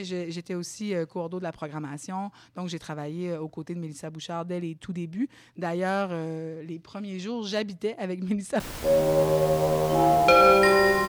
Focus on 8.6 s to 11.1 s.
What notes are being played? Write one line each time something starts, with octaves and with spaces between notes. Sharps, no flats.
D#2 C#5
E4 F5 G#5
G3 C5
F#4 C6 A#6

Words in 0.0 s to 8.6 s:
j'étais aussi cours d'eau de la programmation. Donc, j'ai travaillé euh, aux côtés de Mélissa Bouchard dès les tout débuts. D'ailleurs, euh, les premiers jours, j'habitais avec Mélissa